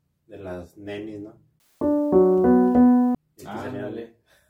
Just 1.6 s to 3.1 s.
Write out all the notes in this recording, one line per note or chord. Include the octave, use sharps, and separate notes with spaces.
D4
F#3
B3
B3